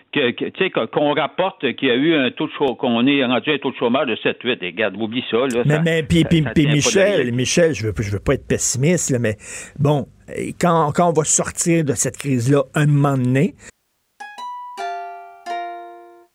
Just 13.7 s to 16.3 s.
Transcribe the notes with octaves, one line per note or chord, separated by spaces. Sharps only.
G#5
B5
G4 F5 A5
F4 A#4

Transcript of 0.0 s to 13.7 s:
que, tu sais, qu'on rapporte qu'il y a eu un taux de chômage, qu'on est rendu un taux de chômage de 7-8. Regarde, oublie ça. Là, mais, mais puis, puis, Michel, Michel, je veux, je veux pas être pessimiste, là, mais bon, quand, quand on va sortir de cette crise-là un moment donné,